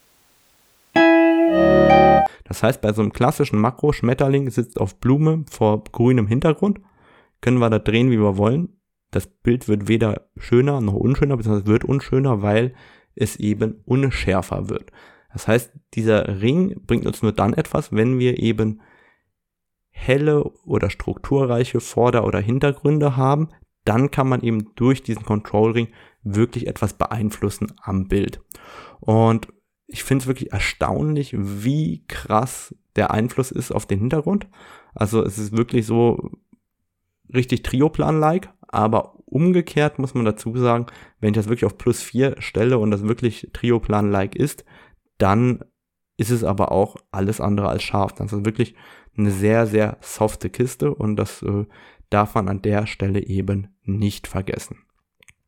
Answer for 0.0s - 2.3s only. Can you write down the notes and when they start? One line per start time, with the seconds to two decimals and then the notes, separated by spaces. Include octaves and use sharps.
0.96 E4 G#5
1.50 D2 F#3 D#5
1.90 G5